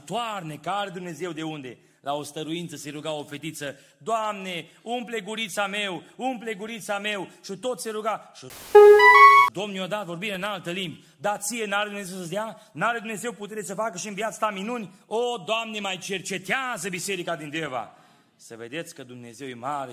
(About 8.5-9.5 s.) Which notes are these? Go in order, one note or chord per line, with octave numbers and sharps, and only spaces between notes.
G#4
B5
C#6